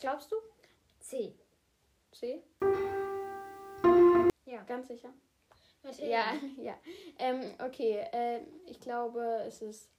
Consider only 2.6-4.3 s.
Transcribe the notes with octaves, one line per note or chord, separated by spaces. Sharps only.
G4
F4
F4